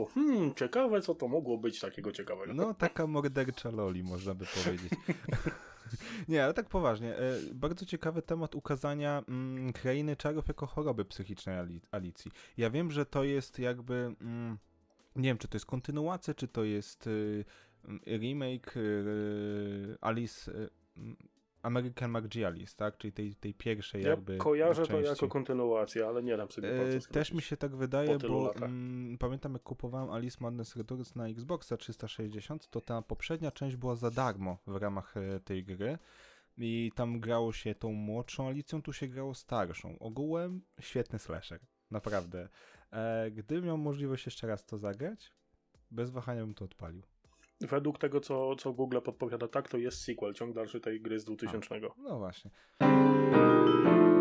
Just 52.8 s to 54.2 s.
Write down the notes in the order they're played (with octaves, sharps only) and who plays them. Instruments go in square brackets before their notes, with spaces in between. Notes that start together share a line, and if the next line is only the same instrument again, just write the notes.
[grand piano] D3 G3 C4 [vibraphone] G#4
[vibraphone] G4
[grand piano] B2 G3 A#3 D#4 [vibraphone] G4
[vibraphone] F4
E4
[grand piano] F3 A3 D4 F4 [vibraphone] D#4